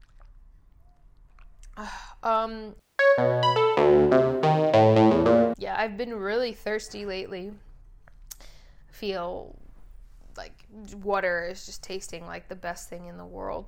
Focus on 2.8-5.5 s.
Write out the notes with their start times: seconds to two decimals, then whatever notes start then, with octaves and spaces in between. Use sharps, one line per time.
2.99 C#5
3.18 B2
3.43 B5
3.56 A4
3.77 D2
4.12 C3
4.43 D#3
4.73 A2
4.96 A2
5.11 E2
5.26 A#2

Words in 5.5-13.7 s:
yeah, I've been really thirsty lately. Feel like water is just tasting like the best thing in the world